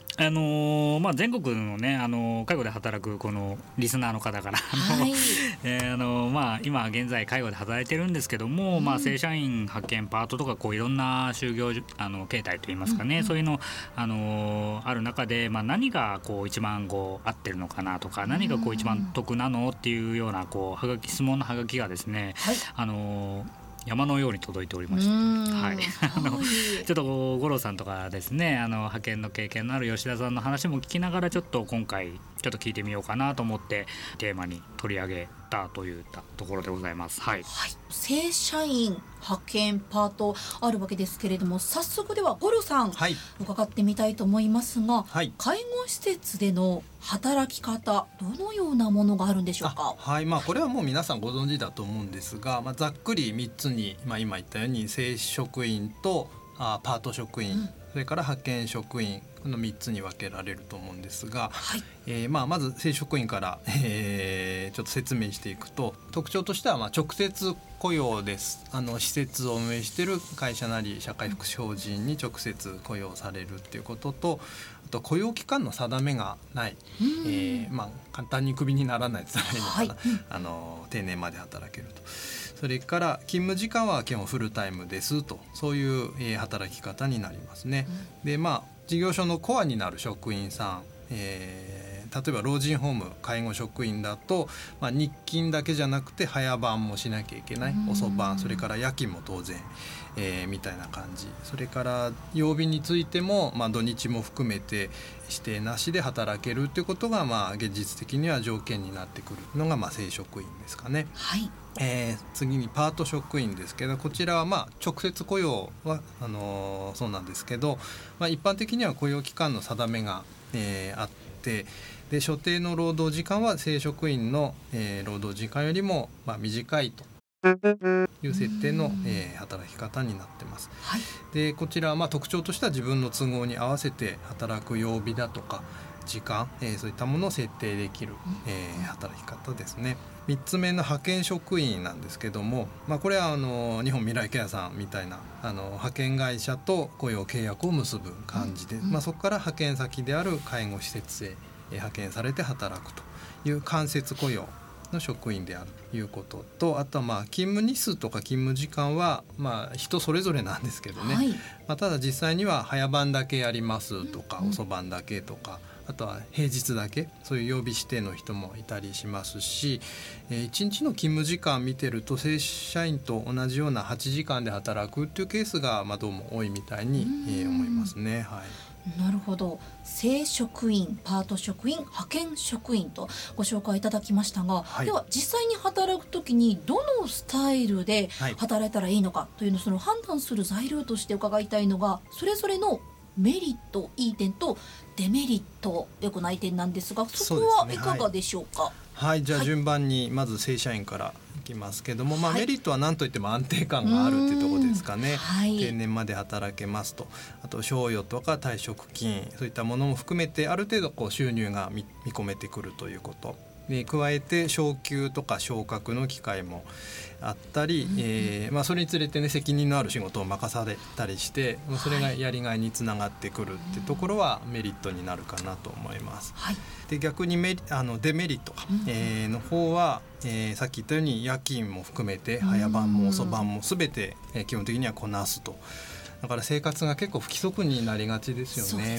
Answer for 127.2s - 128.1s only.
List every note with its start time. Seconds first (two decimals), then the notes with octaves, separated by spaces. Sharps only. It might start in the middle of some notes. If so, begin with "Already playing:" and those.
127.45 F#3
127.64 G#3
127.84 F#3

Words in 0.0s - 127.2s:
あのーまあ全国のね、あのー介護で働くこのリスナーの方から、あのはい。えーあのーまあ今現在介護で働いてるんですけども、まあ正社員派遣パートとかこういろんな就業じあの形態といいますかね、そういうのあのーある中で、まあ何がこう一番こう合ってるのかなとか、何がこう一番得なのっていうようなこうはがき質問のはがきがですね、はい。あのー山のように届いておりまして。ははい。あのちょっと五郎さんとかですねあの派遣の経験のある吉田さんの話も聞きながらちょっと今回ちょっと聞いてみようかなと思ってテーマに取り上げたといったところでございます。はい、はい、正社員派遣パートあるわけですけれども早速では五郎さん、はい。伺ってみたいと思いますが、はい。介護施設での働き方どのようなものがあるんでしょうか？あはい。まあこれはもう皆さんご存知だと思うんですが、まあ、ざっくり3つに、まあ、今言ったように正職員とあパート職員、うん。それから派遣職員この3つに分けられると思うんですが、はい。えーまあ、まず正職員から、えーちょっと説明していくと特徴としてはまあ直接雇用です。あの施設を運営している会社なり社会福祉法人に直接雇用されるっていうこととあと雇用期間の定めがない、うん。えーまあ、簡単にクビにならないって言ったらいいのかな、はい。あの定年まで働けると。それから勤務時間は基本フルタイムですと。そういう、えー働き方になりますね。でまあ事業所のコアになる職員さん、え例えば老人ホーム介護職員だと、まあ、日勤だけじゃなくて早番もしなきゃいけない。遅番それから夜勤も当然、えー、みたいな感じ。それから曜日についても、まあ、土日も含めて指定なしで働けるっていうことが、まあ、現実的には条件になってくるのが、まあ、正職員ですかね。はい。えー、次にパート職員ですけどこちらはまあ直接雇用はあのー、そうなんですけど、まあ、一般的には雇用期間の定めが、えー、あってで所定の労働時間は正職員の、えー、労働時間よりも、まあ、短いと